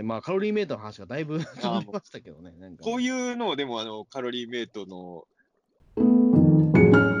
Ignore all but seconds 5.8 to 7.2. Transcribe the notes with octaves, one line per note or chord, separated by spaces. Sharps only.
A3 B3
F2 D#3
A1 F2 F#3 G#4 C#7
C#4 F6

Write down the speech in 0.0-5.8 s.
まあカロリーメイトの話がだいぶ 飛びましたけどね。なんかこういうのをでもあの、カロリーメイトの、